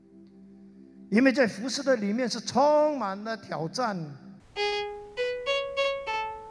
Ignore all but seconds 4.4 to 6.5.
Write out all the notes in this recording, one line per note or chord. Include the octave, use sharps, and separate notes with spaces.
G#4
B4
C#5
C#5
A4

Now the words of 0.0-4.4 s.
因为在服侍的里面是充满了挑战，